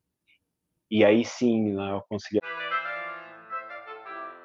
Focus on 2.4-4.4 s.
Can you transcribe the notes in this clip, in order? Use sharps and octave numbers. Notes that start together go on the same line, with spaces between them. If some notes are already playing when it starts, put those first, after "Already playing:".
E3 G4 B4
B4 D5
E3 C5 E5
D5 F5
F3
A2
A2 C5 E5
D5 F5
A2
F4 A4
F2 E4 G4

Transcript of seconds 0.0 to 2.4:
E aí sim, né, eu consegui